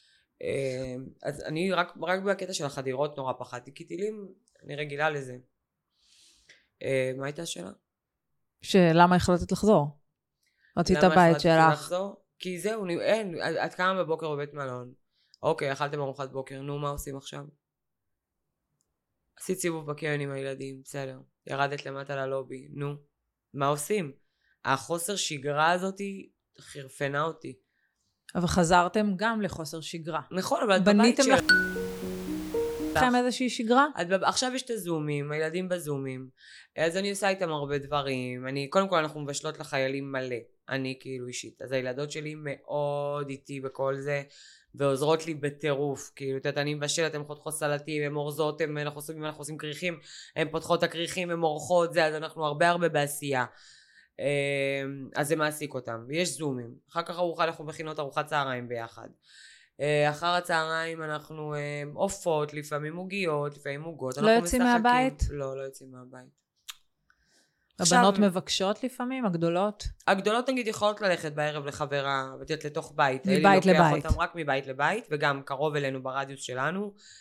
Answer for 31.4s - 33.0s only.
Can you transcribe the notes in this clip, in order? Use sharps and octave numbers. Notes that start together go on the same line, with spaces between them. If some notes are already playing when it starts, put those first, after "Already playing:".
Already playing: D#4
F#3 F#6
A#4
F#3
D#4
A#4
D#4